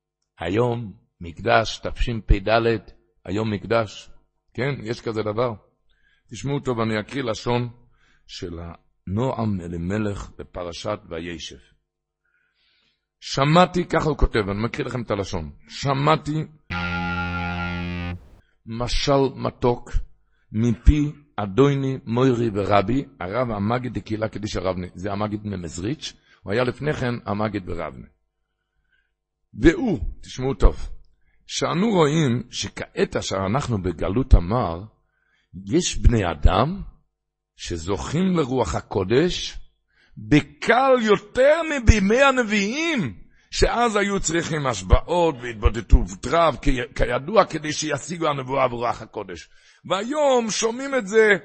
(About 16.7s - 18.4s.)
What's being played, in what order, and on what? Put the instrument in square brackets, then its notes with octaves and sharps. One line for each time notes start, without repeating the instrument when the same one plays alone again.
[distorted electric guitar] F2 [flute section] G#5 F6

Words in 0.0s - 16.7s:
היום מקדש, תשפ"ד, היום מקדש, כן, יש כזה דבר. תשמעו טוב, אני אקריא לשון של הנועם אלימלך בפרשת וישב. שמעתי, ככה הוא כותב, אני מקריא לכם את הלשון, שמעתי